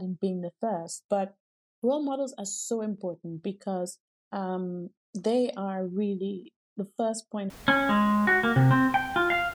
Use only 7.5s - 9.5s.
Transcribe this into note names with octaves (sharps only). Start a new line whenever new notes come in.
C#4
G#3
F#4
A#3
C3
C4
G5
F4
F5